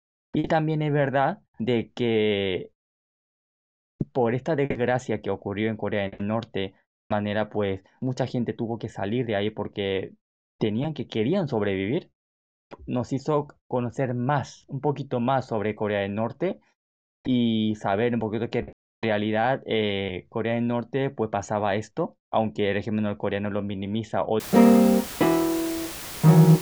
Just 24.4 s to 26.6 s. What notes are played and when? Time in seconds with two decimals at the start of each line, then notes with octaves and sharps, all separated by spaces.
24.53 G3 A#3 C4 A#4
25.21 E4 F#4 B4
26.23 D#3 E3 F#3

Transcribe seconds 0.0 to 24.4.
Y también es verdad de que por esta desgracia que ocurrió en Corea del Norte, de manera pues mucha gente tuvo que salir de ahí porque tenían que querían sobrevivir, nos hizo conocer más, un poquito más sobre Corea del Norte y saber un poquito qué realidad eh, Corea del Norte pues pasaba esto, aunque el régimen norcoreano lo minimiza o